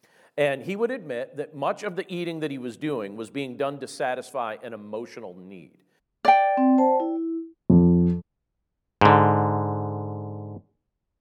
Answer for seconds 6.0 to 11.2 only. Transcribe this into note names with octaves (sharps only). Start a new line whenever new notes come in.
D5 G5
C4
C5 A5
E4
F2
G#2 D3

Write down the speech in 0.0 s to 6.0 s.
And he would admit that much of the eating that he was doing was being done to satisfy an emotional need.